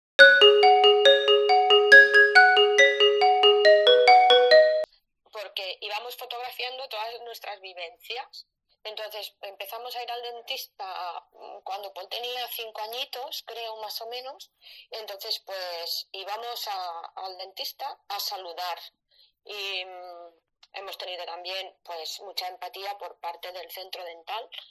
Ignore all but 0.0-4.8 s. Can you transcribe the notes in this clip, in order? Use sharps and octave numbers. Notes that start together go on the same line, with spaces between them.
C#5 F#6
G#4
F#5
G#4
C#5
G#4
F#5
G#4
C#5 G#6
G#4 G#6
F#5 F#6
G#4
C#5 B6
G#4
F#5
G#4
D#5
B4
F#5
B4
D#5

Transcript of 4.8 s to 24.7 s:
porque íbamos fotografiando todas nuestras vivencias entonces empezamos a ir al dentista mm, cuando tenía cinco añitos, creo más o menos. Entonces pues íbamos al dentista a saludar. Y mm, hemos tenido también pues mucha empatía por parte del centro dental